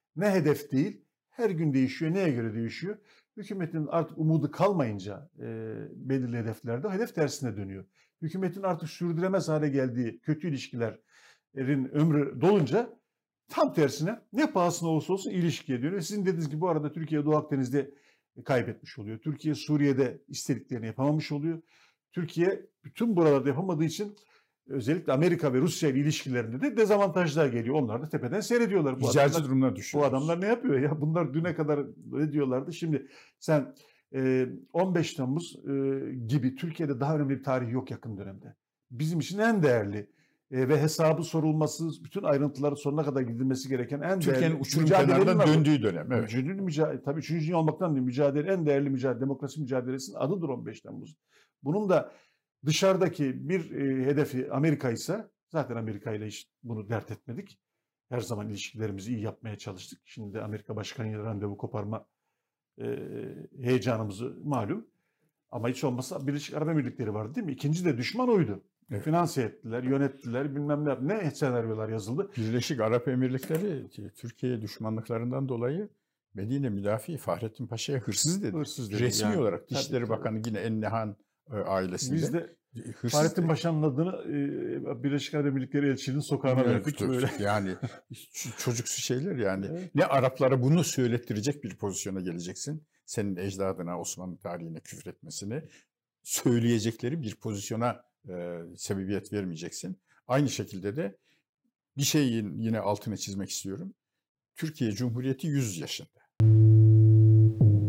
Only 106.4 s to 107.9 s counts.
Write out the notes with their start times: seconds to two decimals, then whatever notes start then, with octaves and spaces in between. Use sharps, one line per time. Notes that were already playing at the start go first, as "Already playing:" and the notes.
Already playing: A2
107.61 G#2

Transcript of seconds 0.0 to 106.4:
ne hedef değil. Her gün değişiyor. Neye göre değişiyor? Hükümetin artık umudu kalmayınca e, belirli hedeflerde hedef tersine dönüyor. Hükümetin artık sürdüremez hale geldiği kötü ilişkilerin ömrü dolunca tam tersine ne pahasına olursa olsun ilişkiye dönüyor. Sizin dediğiniz gibi bu arada Türkiye Doğu Akdeniz'de kaybetmiş oluyor. Türkiye Suriye'de istediklerini yapamamış oluyor. Türkiye bütün buralarda yapamadığı için özellikle Amerika ve Rusya ile ilişkilerinde de dezavantajlar geliyor. Onlar da tepeden seyrediyorlar. Bu adamlar, durumuna düşüyor. Bu adamlar ne yapıyor ya? Bunlar düne kadar ne diyorlardı? Şimdi sen 15 Temmuz gibi Türkiye'de daha önemli bir tarih yok yakın dönemde. Bizim için en değerli e, ve hesabı sorulması, bütün ayrıntıları sonuna kadar gidilmesi gereken en Türkiye'nin değerli uçurum kenarından döndüğü dönem. Evet. Üçüncü mücadele, tabii üçüncü dünya olmaktan değil, mücadele, en değerli mücadele, demokrasi mücadelesinin adıdır 15 Temmuz. Bunun da dışarıdaki bir e, hedefi Amerika ise zaten Amerika ile hiç bunu dert etmedik. Her zaman ilişkilerimizi iyi yapmaya çalıştık. Şimdi de Amerika Başkanı'yla randevu koparma e, heyecanımızı malum. Ama hiç olmazsa Birleşik Arap Emirlikleri vardı değil mi? İkinci de düşman oydu. Evet. Finanse ettiler, yönettiler, bilmem ne, ne senaryolar yazıldı. Birleşik Arap Emirlikleri Türkiye düşmanlıklarından dolayı Medine müdafi Fahrettin Paşa'ya hırsız dedi. Hırsız dedi. Resmi yani. olarak Dışişleri tabii, Bakanı tabii. yine Ennehan e, ailesinde. Biz de hırsız Fahrettin Paşa'nın adını e, Birleşik Arap Emirlikleri elçiliğinin sokağına verdik. Böyle. Yani çocuksu şeyler yani. Evet. Ne Araplara bunu söylettirecek bir pozisyona geleceksin. Senin ecdadına, Osmanlı tarihine küfretmesini söyleyecekleri bir pozisyona e, sebebiyet vermeyeceksin. Aynı şekilde de bir şeyin yine altını çizmek istiyorum. Türkiye Cumhuriyeti 100 yaşında.